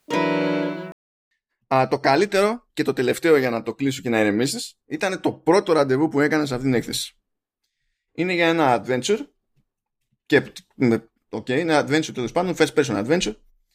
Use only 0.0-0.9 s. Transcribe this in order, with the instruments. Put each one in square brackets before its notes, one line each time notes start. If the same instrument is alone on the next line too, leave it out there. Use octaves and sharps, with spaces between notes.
[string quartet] E3 F#3 E4 [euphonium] D4 [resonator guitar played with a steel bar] A#4 B4